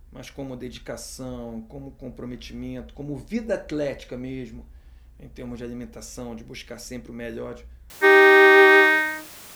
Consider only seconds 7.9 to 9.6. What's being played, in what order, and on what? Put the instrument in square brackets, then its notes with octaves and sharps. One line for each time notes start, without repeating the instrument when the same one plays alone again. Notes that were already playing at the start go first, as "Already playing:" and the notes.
[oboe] D#4 [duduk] G4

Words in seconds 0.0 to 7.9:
mas como dedicação, como comprometimento, como vida atlética mesmo, em termos de alimentação, de buscar sempre o melhor.